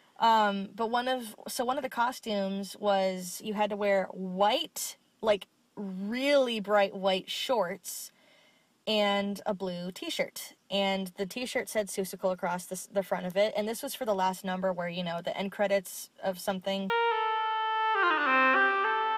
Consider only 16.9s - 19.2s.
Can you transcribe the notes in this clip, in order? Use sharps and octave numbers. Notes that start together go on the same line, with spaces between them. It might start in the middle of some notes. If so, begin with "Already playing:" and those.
Already playing: A#4
A4
G4
F4
D#4
D4
C4
G4
A4